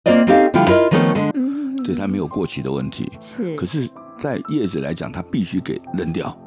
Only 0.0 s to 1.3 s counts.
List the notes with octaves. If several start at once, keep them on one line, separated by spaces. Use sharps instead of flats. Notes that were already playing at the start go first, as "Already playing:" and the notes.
A#3 C4 F4 C5 D5 D#5
C4 C#4 D#4 G4 A4 F5
D3 F3 G3 E4 F4 G5
E4 F4 A#4 D#5
D#3 F3 A3 B3 C#4 A4
D3 G#3 A4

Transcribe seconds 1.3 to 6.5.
嗯，对，它没有过期的问题。是。可是，在叶子来讲，它必须给扔掉。